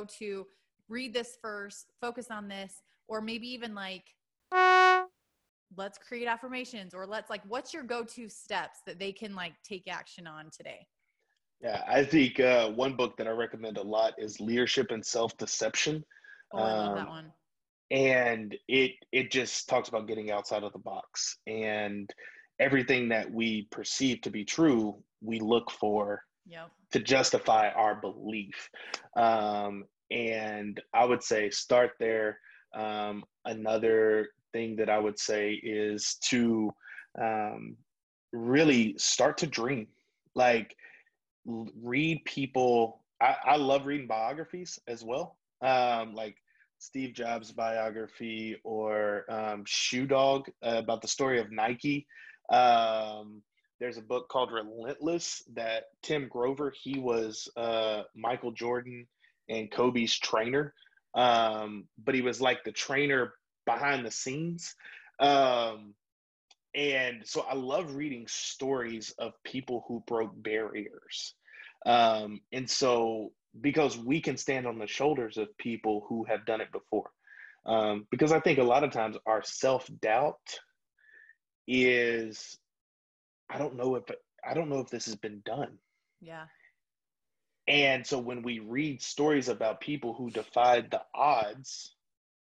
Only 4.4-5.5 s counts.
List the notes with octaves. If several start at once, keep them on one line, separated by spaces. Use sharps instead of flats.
F#4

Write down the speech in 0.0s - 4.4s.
to, read this first, focus on this, or maybe even like,